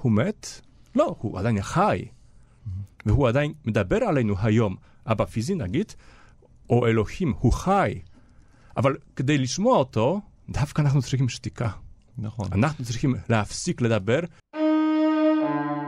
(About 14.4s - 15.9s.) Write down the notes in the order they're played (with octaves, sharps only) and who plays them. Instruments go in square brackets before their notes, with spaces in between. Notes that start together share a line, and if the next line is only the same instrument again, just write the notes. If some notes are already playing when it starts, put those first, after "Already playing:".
[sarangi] D#4
D3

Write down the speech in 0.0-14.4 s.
הוא מת? לא, הוא עדיין חי. והוא עדיין מדבר עלינו היום, אבא פיזי נגיד, או אלוהים, הוא חי. אבל כדי לשמוע אותו, דווקא אנחנו צריכים שתיקה. נכון. אנחנו צריכים להפסיק לדבר